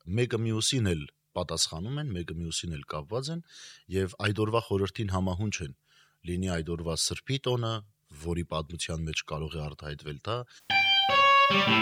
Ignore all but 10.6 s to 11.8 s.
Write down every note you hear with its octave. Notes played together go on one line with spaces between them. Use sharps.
G5
C#5
G3
A2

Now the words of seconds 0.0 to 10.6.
մեկը մյուսին էլ պատասխանում են, մեկը մյուսին էլ կապված են եւ այդ օրվա խորհրդին համահունչ են։ Լինի այդ օրվա սրբի տոնը, որի պատմության մեջ կարող է արտահայտվել դա,